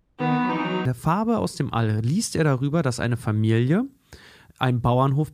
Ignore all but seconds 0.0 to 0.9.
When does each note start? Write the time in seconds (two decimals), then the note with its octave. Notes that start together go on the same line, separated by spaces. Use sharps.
0.19 D#3 B3
0.43 F#3
0.49 E3 D#4
0.65 F#3